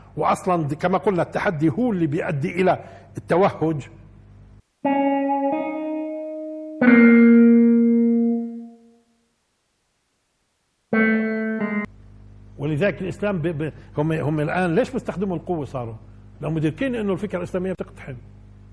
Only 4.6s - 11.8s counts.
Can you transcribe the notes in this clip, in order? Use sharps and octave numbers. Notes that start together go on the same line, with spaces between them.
C#4
D#4
B3
A#3
A3
G#3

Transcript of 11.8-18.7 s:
ولذلك الإسلام بي بي هم هم الآن ليش بيستخدموا القوة صاروا؟ لو مدركين إنه الفكرة الإسلامية بتقتحم.